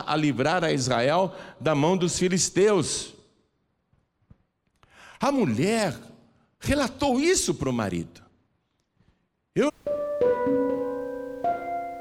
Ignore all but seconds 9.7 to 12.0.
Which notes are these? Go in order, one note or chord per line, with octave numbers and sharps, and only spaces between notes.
D5
B4
C#4
C5
F5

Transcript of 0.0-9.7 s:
a livrar a Israel da mão dos filisteus. A mulher relatou isso para o marido. Eu